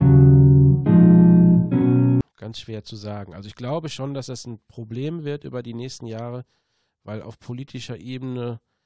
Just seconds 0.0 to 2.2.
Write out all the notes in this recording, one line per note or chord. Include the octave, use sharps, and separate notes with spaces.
D#2 C#3 F#3
B1 A#2 F3 G#3 D#4
B2 F#3 C#4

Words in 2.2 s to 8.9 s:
ganz schwer zu sagen. Also ich glaube schon, dass das ein Problem wird über die nächsten Jahre, weil auf politischer Ebene